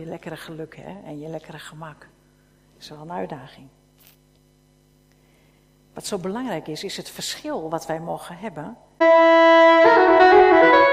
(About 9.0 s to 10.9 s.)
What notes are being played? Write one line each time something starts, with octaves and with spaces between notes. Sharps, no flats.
E4
A#4
F#4
E4
F#4
G#4
F#4
E4
B4
C#5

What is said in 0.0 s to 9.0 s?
lekkere geluk hè? en je lekkere gemak. Dat is wel een uitdaging. Wat zo belangrijk is, is het verschil wat wij mogen hebben.